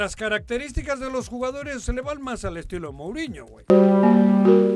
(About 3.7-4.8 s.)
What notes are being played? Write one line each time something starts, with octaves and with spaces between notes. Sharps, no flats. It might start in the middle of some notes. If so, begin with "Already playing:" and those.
Already playing: G3 F#4 C5
A#3
F#4 A#4